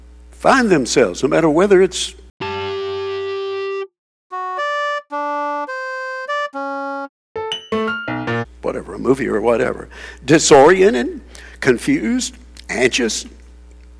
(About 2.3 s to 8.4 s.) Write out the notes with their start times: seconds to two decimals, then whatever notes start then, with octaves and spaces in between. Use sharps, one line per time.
2.42 G4 A5
4.32 F#4
4.58 D5
5.11 D4
5.68 C5
6.28 D5
6.54 C#4
7.36 A4
7.52 F#7
7.72 A3
7.88 F6
8.08 B1
8.27 A#2